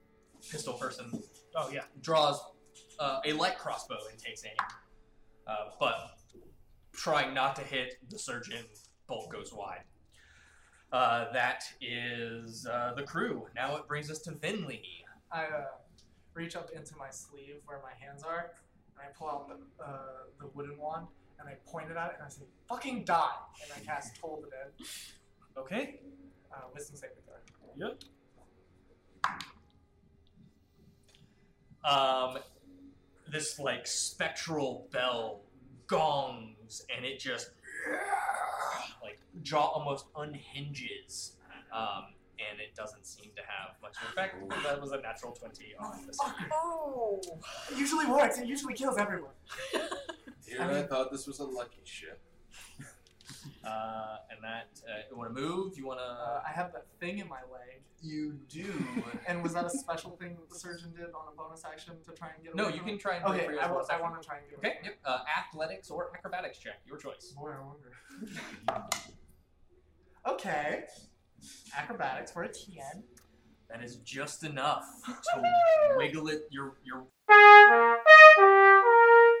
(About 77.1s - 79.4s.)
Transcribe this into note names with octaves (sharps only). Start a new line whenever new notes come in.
G#4
A#3
D#5
G4
A#4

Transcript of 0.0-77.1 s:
pistol person Oh yeah, draws uh, a light crossbow and takes aim, uh, but trying not to hit the surgeon, bolt goes wide. Uh, that is uh, the crew. Now it brings us to Finley. I uh, reach up into my sleeve where my hands are, and I pull out the, uh, the wooden wand, and I point it at it, and I say, fucking die! And I cast Toll the Dead, okay. uh, wisdom saving throw. Yep. Um, this like spectral bell gongs, and it just like jaw almost unhinges. Um, and it doesn't seem to have much of an effect. That was a natural twenty on this. Oh. It usually works, it usually kills everyone. Here I thought this was a lucky ship. Uh, and that uh, you want to move? You want to? Uh, I have that thing in my leg, you do. and was that a special thing that the surgeon did on a bonus action to try and get no, away you can try and do it Okay, for your I, wa- I want to try and get away Okay. from Yep. Uh, athletics or acrobatics check, your choice. Boy, I wonder. okay. Acrobatics for a TN. That is just enough to wiggle it your, your